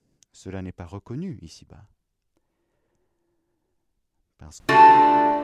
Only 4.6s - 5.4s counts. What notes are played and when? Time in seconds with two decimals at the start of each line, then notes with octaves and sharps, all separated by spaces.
4.69 D3 G3 A3 D4 F4 F#4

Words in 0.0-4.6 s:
cela n'est pas reconnu ici-bas parce